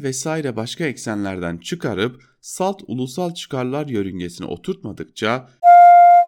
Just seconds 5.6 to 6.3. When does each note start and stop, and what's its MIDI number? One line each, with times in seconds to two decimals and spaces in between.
5.64 6.20 77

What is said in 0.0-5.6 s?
vesaire başka eksenlerden çıkarıp salt ulusal çıkarlar yörüngesine oturtmadıkça